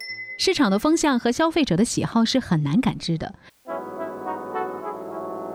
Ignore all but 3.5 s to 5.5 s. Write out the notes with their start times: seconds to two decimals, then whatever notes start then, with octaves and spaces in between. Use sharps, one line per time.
3.68 A1 G#2 F#3 B3 C#4 E4
3.97 C#4 E4
4.25 D#4 F#4
4.53 F#4 A4
4.81 A1 G#2 F#3 A3 E4 G#4
5.10 C#4 E4